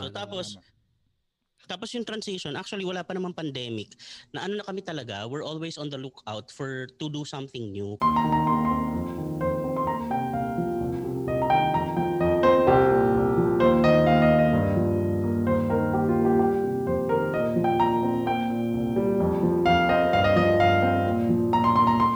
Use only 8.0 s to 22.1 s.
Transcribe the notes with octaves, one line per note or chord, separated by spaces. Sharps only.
D#2 C6
A#5
D#3
A#5
D#2 C6
C6
C4
F2
D#3
F2 C5
C4
C6
A#3 A#5
C3 G5
C2 F5
F3
C2
C3
C2 D#5
A#5
D#3 G5
F2 A#5
F3 G5
F2 D#5
C4 C5
C2 G4
A#2
C2
F3
D#2 C5
D#3 D#5
D#2 F5
D#5
A#3
D#5
G2
F3
G2
A#3
D#2 C5
D#3 A#4
D#2 G4
F4
A#3
G4
G3 G4
C3
F2 C5
D#3 A#4
A#2 D#5
F3
G5
A#2 A#5
C4
A#3 G5
A#2
C2
G3
F2
F3
F2 F5
C4 D#5
G2 F5
D#5
F3 D#5
G2 F5
C4
A#2
F3
A#2 A#5
C6
A#3 C6
A#5
C6